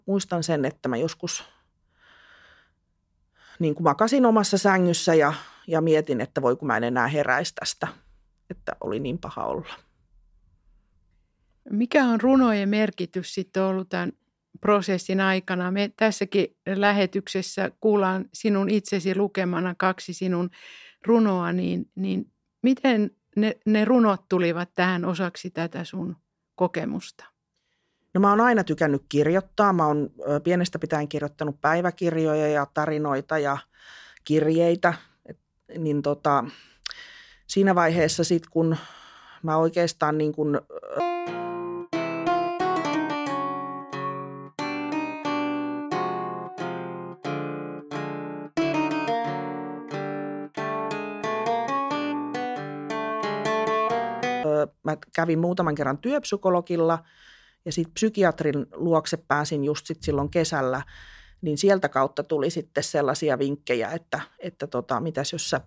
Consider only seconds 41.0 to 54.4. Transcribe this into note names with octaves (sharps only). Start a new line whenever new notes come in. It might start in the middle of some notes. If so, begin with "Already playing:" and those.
Already playing: F4
A#2 F3 G#3
C3 E3 G#3 E4
F4
C3 E3 G#3 F#4
E4
D4
D#4
D4
C#3 F#3 C#4
C#3 F#3
B2 G3 D4
D#4
B2 G3 D4
C3 F3 G#3 F#4
C3 F3 G#3
D3 F3 G#3
D3 F3 G#3
D3 F#3 E4
D#4
D#4
A#3
D3 F#3
D3 G3
D3 G3 A3
G#3
B2 G#3 A3
A#3
C#4
B2 G#3 D4
B3
D3 G3
A3
D3 G3 G#3
A3
A3
B2 G3 A#3
B3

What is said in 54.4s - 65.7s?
mä kävin muutaman kerran työpsykologilla ja sitten psykiatrin luokse pääsin just sit silloin kesällä, niin sieltä kautta tuli sitten sellaisia vinkkejä, että, että tota, mitäs jos sä